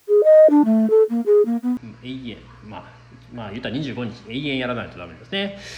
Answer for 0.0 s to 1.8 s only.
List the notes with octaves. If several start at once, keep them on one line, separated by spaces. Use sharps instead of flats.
G#4
D#5
D4
A3
A4
A#3
G#4
A#3
B3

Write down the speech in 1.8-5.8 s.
永遠。まあ まあ言ったら25日永遠やらないとダメですね。